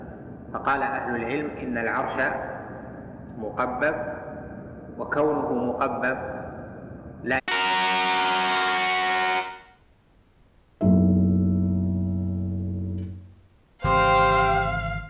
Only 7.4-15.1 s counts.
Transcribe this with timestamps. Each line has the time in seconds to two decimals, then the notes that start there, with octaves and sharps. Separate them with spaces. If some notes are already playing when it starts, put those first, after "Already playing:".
7.48 F#4 A#4
10.81 F#1 B1 E5
13.84 G#1 C#3 E3 C4 G4 C5 F5 G5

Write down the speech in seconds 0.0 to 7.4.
فقال أهل العلم إن العرش مقبب وكونه مقبب لا